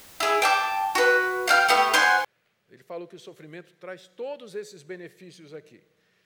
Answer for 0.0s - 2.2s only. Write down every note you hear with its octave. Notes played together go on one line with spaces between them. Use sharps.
E4 G#4
G5 A5 D6
F#4 B4
F5 G5 F6
A3 B3 G4
C5 F#5 G#5 C6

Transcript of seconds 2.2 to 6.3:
Ele falou que o sofrimento traz todos esses benefícios aqui.